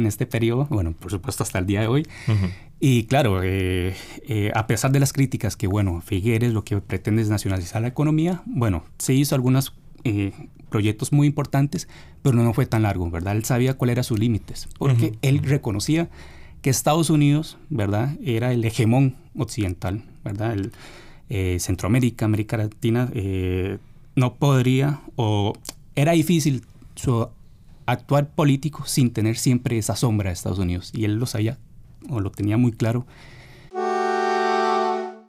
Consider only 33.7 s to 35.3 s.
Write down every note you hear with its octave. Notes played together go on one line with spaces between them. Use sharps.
A3 F#4 G4